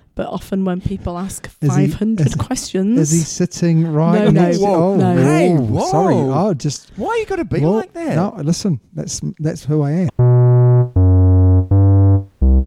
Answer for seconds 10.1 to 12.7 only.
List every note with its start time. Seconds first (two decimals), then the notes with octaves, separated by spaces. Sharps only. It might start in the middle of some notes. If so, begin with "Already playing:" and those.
10.19 B2
10.96 F#2
11.71 G2
12.41 C2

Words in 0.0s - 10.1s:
but often when people ask Is he- 500 is- questions, Is he sitting right? No, no, next- whoa, oh, no. Hey, whoa, Sorry. whoa. Oh, just Why are you got to be well, like that? No, listen. That's that's who I am.